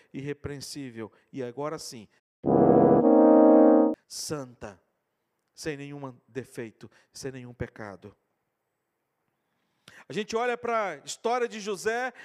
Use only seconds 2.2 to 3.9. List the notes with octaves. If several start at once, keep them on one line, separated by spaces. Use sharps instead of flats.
C#2 G2 E3 A#3 B3
A#3 C4 C#4 D#4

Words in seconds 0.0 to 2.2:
irrepreensível e agora sim,